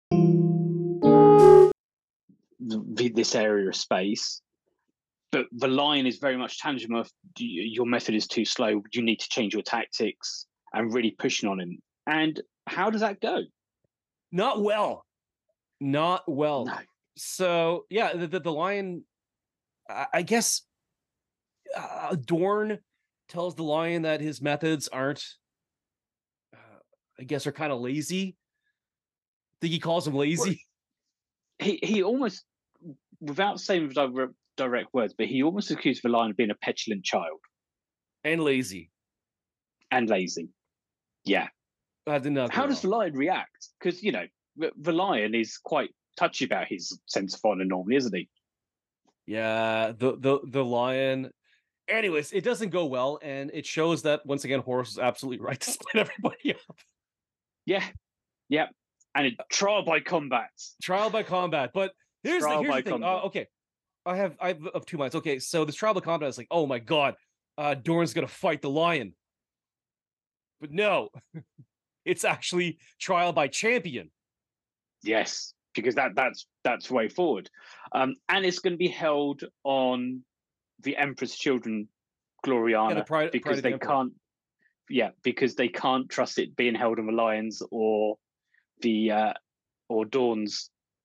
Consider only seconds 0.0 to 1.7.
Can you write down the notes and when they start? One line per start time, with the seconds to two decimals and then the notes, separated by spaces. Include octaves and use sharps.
0.11 E3 G3 F4
1.03 D#3 A#3 D4 G#4
1.40 F#4